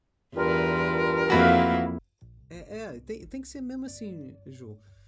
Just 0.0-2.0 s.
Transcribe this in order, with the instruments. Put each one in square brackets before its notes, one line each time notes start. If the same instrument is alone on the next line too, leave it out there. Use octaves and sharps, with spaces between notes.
[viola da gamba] E2 B4 [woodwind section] G2 F4 A#4
[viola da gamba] F2 A#3 E4 [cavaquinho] F#4 B4 F5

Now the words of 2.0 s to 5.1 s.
É, é tem, tem que ser mesmo assim, Ju.